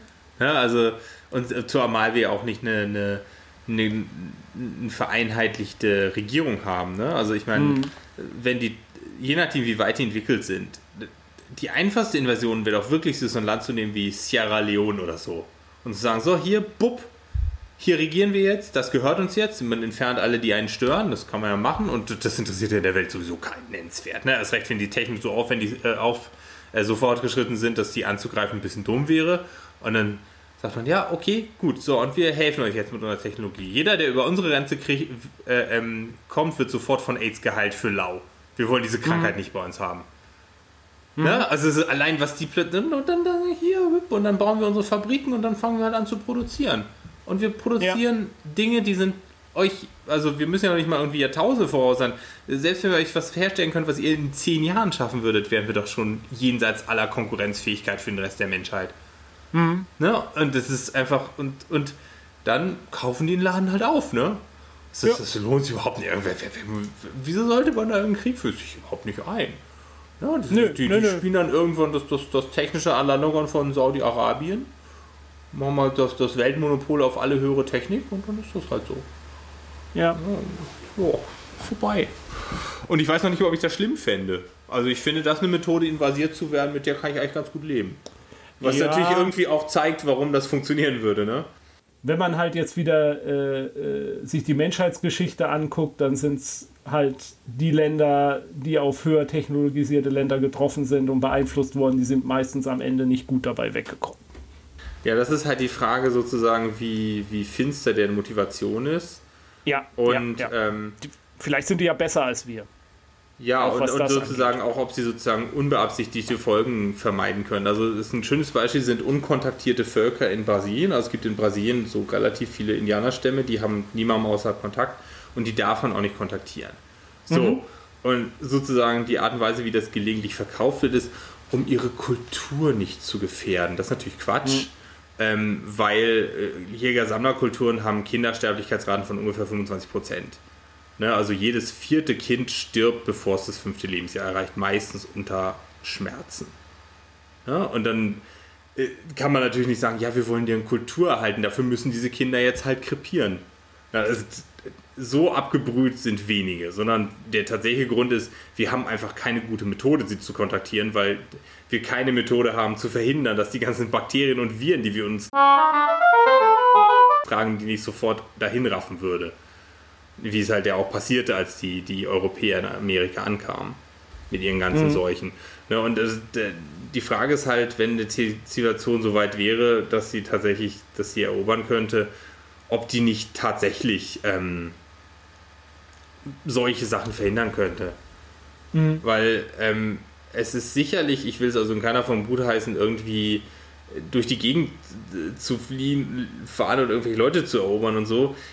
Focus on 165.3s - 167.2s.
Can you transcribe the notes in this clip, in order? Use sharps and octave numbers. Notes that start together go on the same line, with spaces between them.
C#4
D#4
D4
E5
F5
A#4
C5
A4
B4
G#4
B4
D5